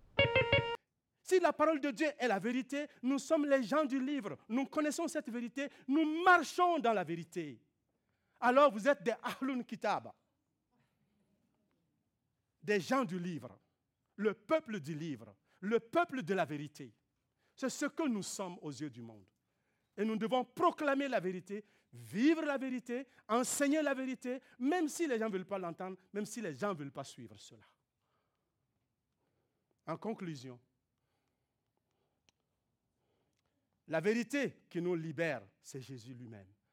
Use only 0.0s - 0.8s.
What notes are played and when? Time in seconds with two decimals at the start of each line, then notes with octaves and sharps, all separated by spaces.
0.19 A#4 C#5
0.36 C5
0.53 C#5